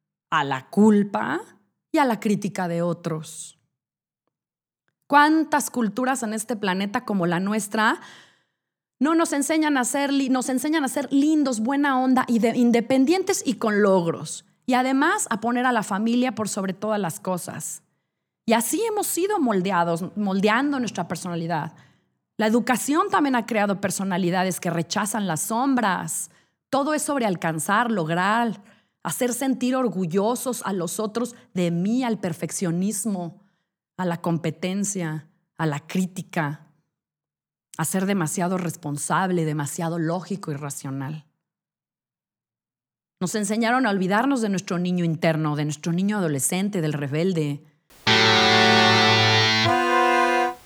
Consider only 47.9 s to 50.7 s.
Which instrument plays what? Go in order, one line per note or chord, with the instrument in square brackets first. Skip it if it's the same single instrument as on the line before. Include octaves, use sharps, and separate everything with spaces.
[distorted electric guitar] A2 [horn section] F#3 G4 A4
[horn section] B3 F4 C5